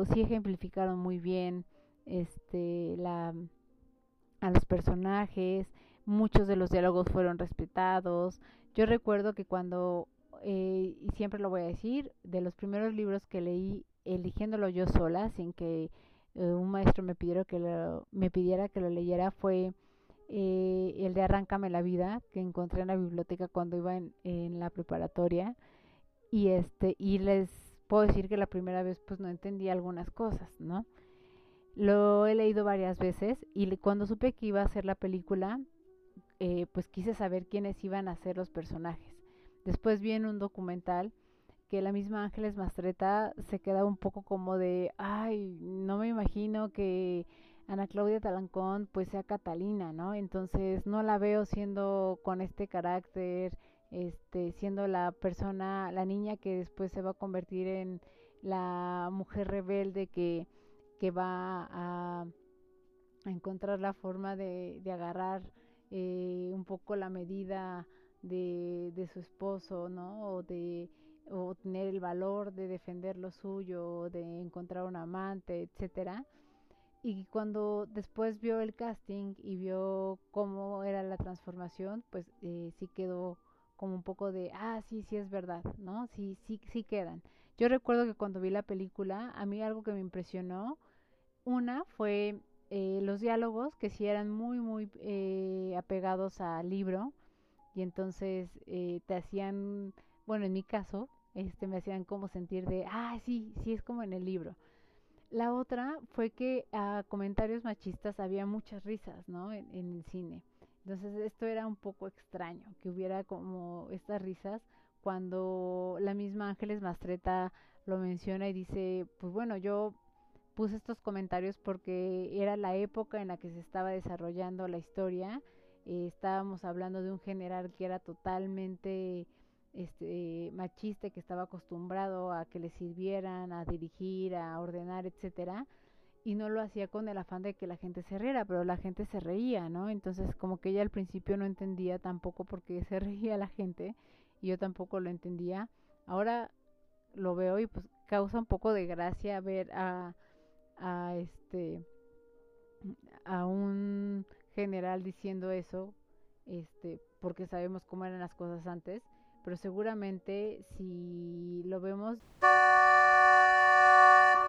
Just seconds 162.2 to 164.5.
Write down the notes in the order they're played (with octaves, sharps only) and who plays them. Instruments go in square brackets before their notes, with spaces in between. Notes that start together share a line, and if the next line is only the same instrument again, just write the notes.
[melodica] F#4 D5